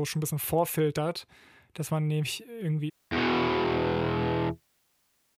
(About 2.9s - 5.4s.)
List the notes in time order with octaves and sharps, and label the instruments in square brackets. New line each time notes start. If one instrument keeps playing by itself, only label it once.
[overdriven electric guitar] E2 B2